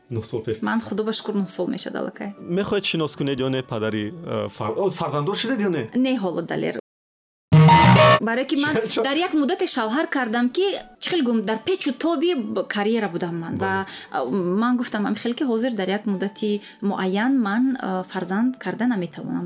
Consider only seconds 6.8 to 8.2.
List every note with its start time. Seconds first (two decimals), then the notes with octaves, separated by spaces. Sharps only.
7.53 D#3
7.69 E2 A#5
7.84 B1
7.96 C#5 D#5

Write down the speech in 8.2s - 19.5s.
Барое ки ман дар як муддате шавҳар кардам ки чӣ хел гум дар печу тоби карьера будам ман. Ва ман гуфтам ҳамин хел ки ҳозир дар як муддати муайян ман а, фарзанд карда наметавонам